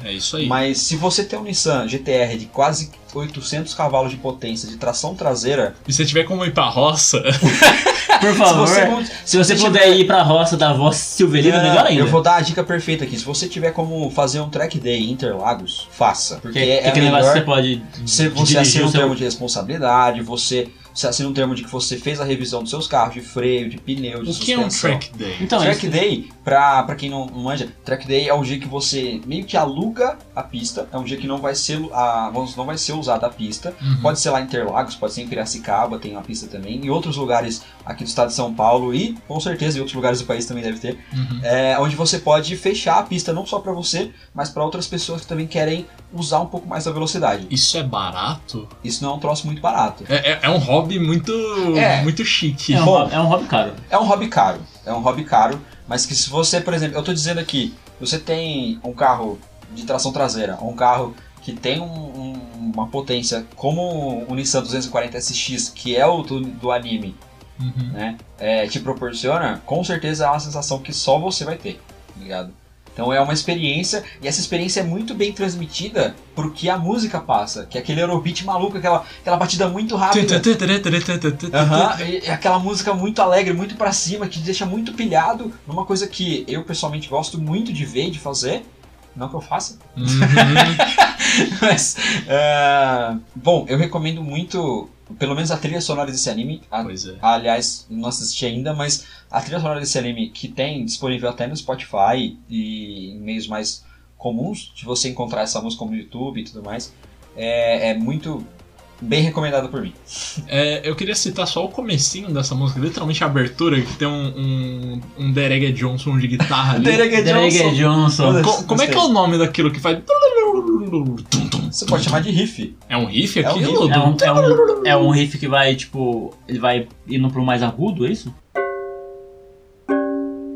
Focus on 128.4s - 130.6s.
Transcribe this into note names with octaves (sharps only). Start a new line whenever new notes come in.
G4 C5 C#5 F5
C#4 G4 C5 D5